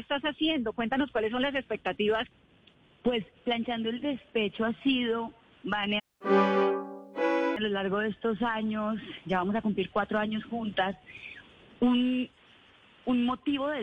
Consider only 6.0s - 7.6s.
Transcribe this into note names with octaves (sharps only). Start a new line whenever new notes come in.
G3 C#4 G4 B4
C#4 E4 B4